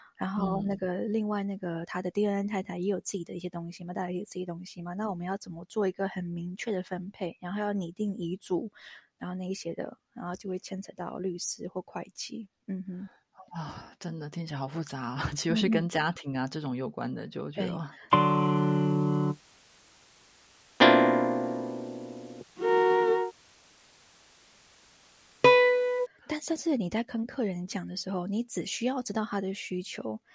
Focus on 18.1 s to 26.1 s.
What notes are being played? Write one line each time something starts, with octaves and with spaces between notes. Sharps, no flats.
D3 F#3 D5 C6
B2 A#3 C4 D4 E4 F4
F#4 A#4
B4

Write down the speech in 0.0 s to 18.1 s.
然后那个、另外那个他的第二任太太也有自己的一些东西嘛，大家也有自己东西嘛。那我们要怎么做一个很明确的分配？然后要拟定遗嘱，然后那一些的，然后就会牵扯到律师或会计。嗯哼。啊，真的听起来好复杂、啊， 其实是跟家庭啊、这种有关的，就觉得